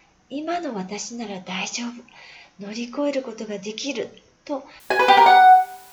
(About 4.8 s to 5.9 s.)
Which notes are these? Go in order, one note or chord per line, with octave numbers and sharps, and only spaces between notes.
G#5
B4
G4
A#4
F#5